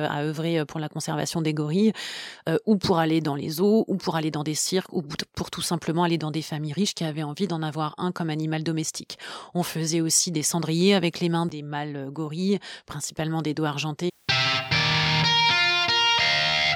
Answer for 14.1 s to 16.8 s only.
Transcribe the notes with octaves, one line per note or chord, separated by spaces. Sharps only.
G4 E5
D#3 D5
A#4
F4
A#4
D#5 F5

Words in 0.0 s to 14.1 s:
à œuvrer pour la conservation des gorilles ou pour aller dans les eaux ou pour aller dans des cirques ou pour tout simplement aller dans des familles riches qui avaient envie d'en avoir un comme animal domestique. On faisait aussi des cendriers avec les mains des mâles gorilles, principalement des doigts argentés,